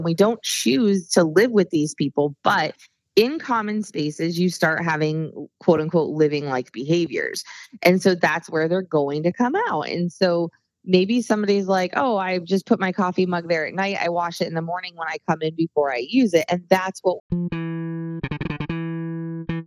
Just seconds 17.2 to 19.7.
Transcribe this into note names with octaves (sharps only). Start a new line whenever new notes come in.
F3
E3
C3
D3
C3
E3
D3
D3
E3
E3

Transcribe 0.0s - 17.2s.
we don't choose to live with these people, but in common spaces, you start having quote unquote living like behaviors. And so that's where they're going to come out. And so maybe somebody's like, oh, I just put my coffee mug there at night. I wash it in the morning when I come in before I use it. And that's what